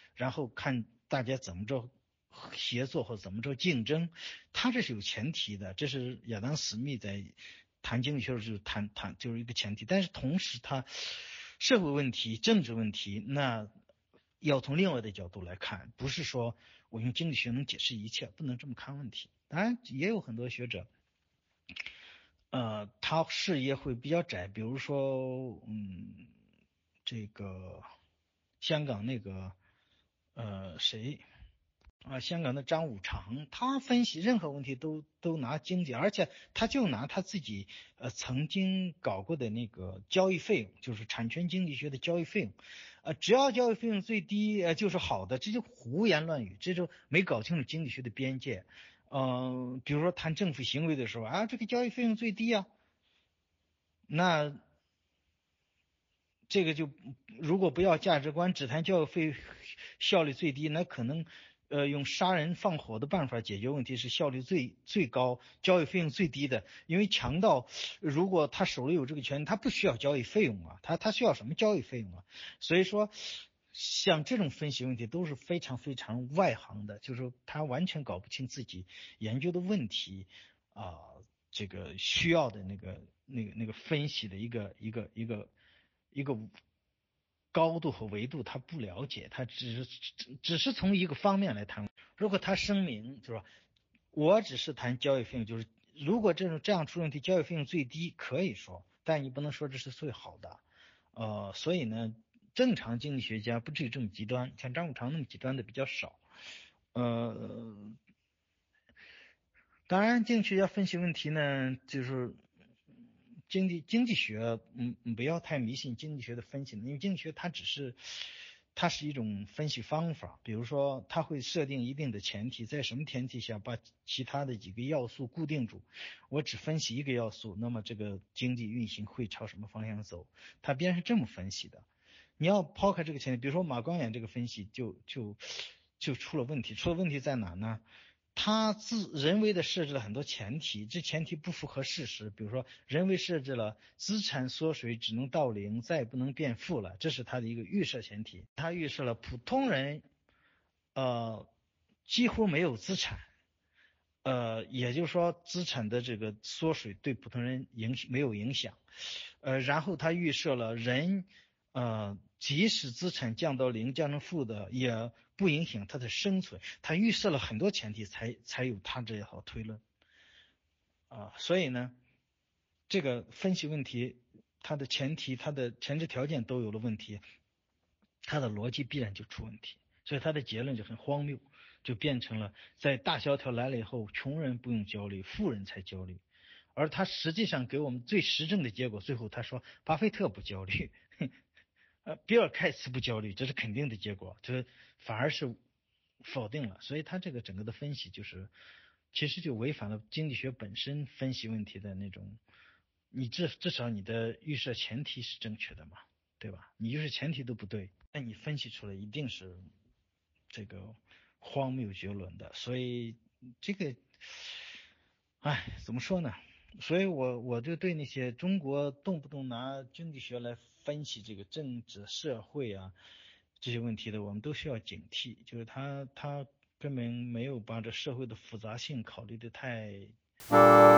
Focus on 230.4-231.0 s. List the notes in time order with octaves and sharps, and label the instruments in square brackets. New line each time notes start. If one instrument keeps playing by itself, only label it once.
[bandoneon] A#2 G3 A#3 D4 A4